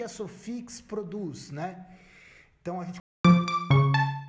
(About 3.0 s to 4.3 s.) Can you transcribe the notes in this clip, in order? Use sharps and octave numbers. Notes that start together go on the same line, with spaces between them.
F3 D6
D6
C#3 C#6
A5